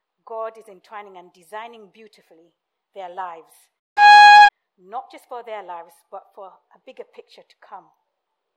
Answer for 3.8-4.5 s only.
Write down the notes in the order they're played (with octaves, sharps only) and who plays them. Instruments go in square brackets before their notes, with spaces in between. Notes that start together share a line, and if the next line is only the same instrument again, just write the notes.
[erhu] G#5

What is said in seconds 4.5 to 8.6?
not just for their lives, but for a bigger picture to come.